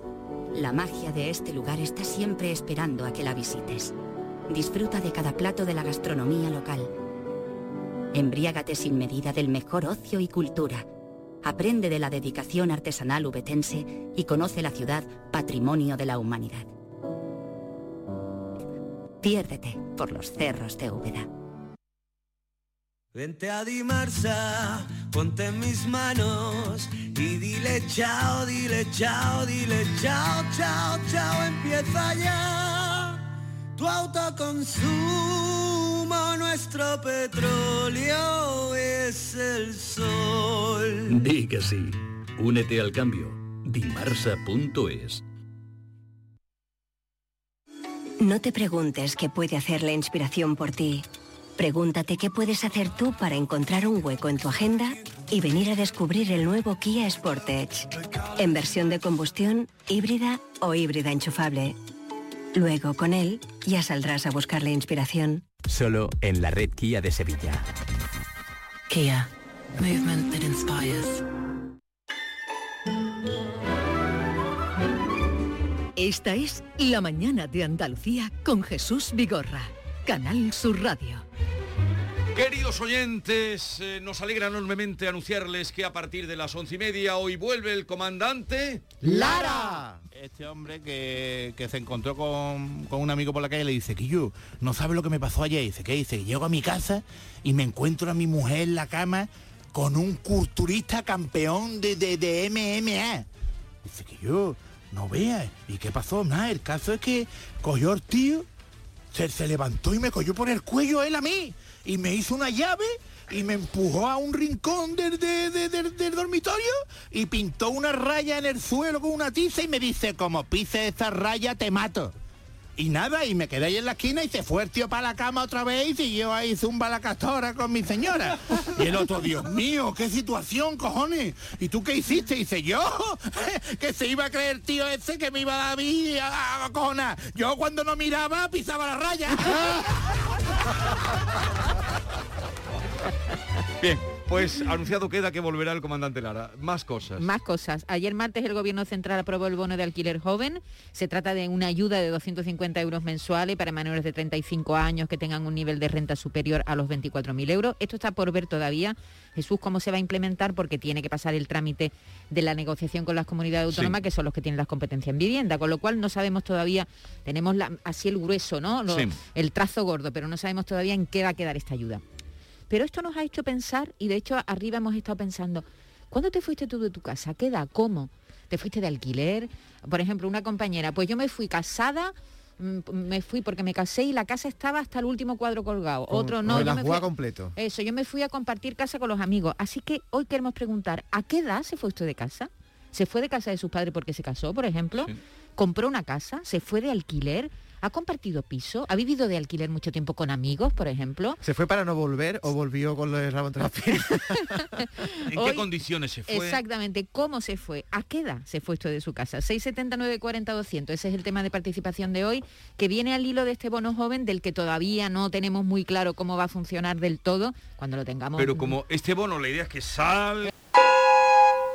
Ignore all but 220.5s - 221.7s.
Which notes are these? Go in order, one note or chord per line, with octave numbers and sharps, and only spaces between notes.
C5 G#5 B5